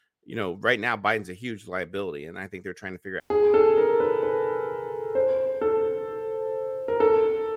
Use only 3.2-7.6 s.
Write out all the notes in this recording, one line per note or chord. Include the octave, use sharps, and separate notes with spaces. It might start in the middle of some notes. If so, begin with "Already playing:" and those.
G#4
A4
A#4
B4
B4
C5
A4
A#4
A4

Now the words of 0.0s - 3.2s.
you know right now Biden's a huge liability, and I think they're trying to figure